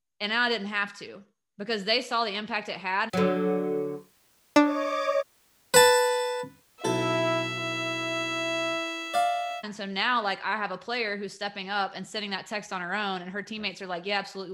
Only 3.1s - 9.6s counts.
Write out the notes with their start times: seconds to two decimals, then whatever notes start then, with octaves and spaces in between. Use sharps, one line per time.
3.13 D3 F#3
4.56 D4 C#5 D#5 D6
5.74 B4 A5
6.85 B1 E4 A4 E5
7.59 E4
9.14 D5 F5